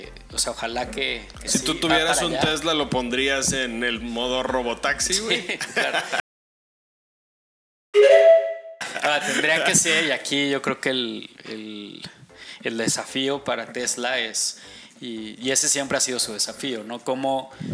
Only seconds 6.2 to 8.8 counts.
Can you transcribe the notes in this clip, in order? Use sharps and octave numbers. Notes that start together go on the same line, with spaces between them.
G#4
C#5
E5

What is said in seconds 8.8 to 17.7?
Ah, tendría que ser, y aquí yo creo que el, el- el desafío para Tesla es, y, y ese siempre ha sido su desafío, ¿no? Cómo